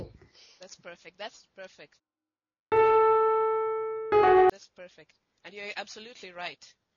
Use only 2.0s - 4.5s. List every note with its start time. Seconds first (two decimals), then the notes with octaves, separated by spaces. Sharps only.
2.72 A4
4.12 G#4
4.23 F#4